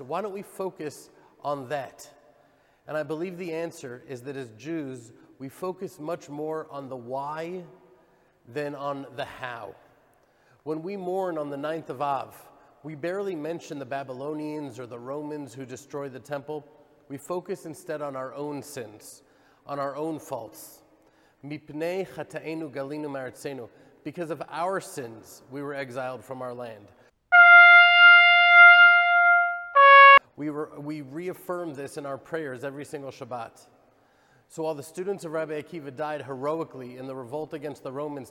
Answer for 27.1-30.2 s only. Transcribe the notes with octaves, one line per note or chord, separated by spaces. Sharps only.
F5
C#5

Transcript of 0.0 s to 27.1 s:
Why don't we focus on that? And I believe the answer is that as Jews, we focus much more on the why than on the how. When we mourn on the ninth of Av, we barely mention the Babylonians or the Romans who destroyed the temple. We focus instead on our own sins, on our own faults. Because of our sins, we were exiled from our land.